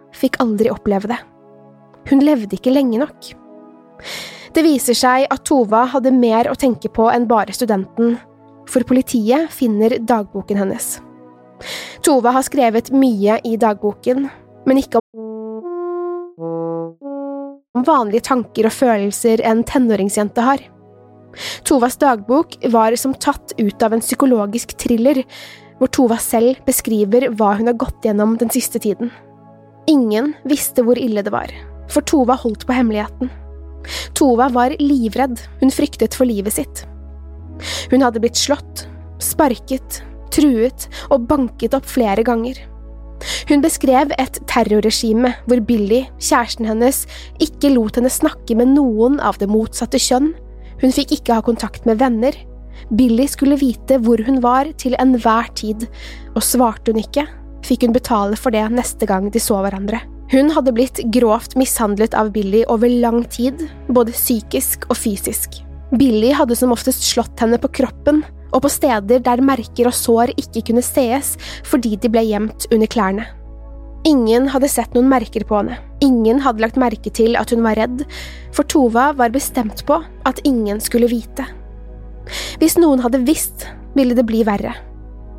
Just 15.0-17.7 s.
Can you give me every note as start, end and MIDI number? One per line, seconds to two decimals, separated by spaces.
15.15 15.60 57
15.62 16.30 65
16.40 16.86 52
17.03 17.53 61